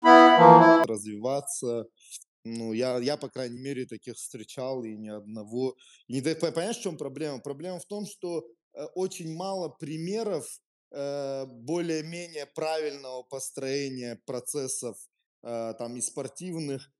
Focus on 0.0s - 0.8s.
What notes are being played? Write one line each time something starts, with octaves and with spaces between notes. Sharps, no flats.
B3 E4 B5
E3 F3 A#3
E4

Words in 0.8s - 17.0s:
развиваться. Ну, я, я, по крайней мере, таких встречал, и ни одного. И не, понимаешь, в чем проблема? Проблема в том, что э, очень мало примеров более-менее правильного построения процессов э, там и спортивных